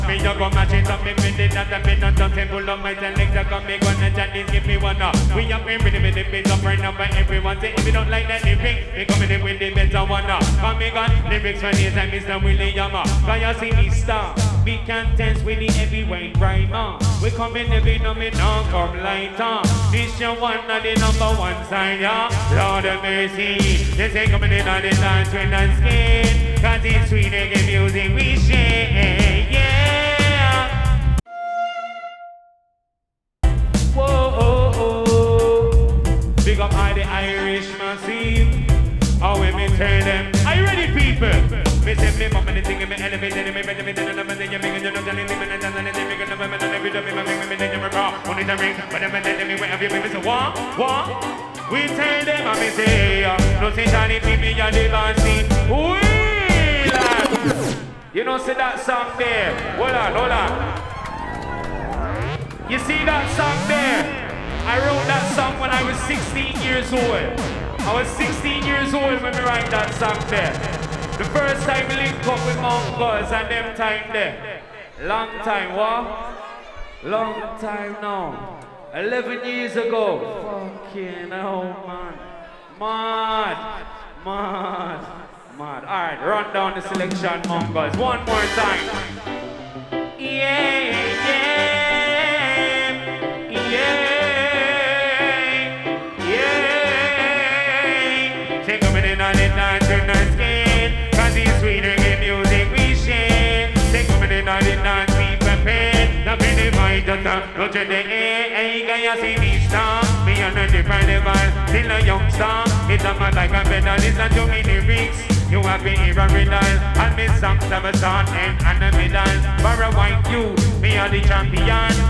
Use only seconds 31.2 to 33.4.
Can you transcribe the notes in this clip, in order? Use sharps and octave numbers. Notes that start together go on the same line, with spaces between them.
F5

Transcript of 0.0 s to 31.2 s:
Me you go match it up, me with it that I been on something pull up my selector, come me gonna Chinese give me one now. We up in with the beat up right now, but everyone say if you don't like that lyric, me coming in with the better one now. Come me got lyrics for this and Mr. William. Can you see me star? We can dance with the heavyweight rhymer. We come in every no me now come lighter. This your one of the number one side, yeah. Lord of mercy, they say coming in on the dance with the skin. Cause it's sweet reggae music we share, yeah.